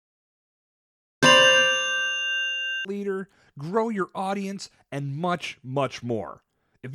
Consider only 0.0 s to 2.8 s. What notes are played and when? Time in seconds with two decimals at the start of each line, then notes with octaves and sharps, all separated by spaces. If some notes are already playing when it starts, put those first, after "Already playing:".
1.23 C5 D5 B5 G6 F7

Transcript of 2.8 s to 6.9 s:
leader, grow your audience, and much, much more. If